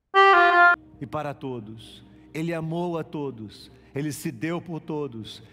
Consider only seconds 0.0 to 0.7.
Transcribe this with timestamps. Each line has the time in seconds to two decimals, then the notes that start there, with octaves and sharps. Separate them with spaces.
0.15 G4
0.33 F4
0.51 F4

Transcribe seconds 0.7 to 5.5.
e para todos. Ele amou a todos. Ele se deu por todos.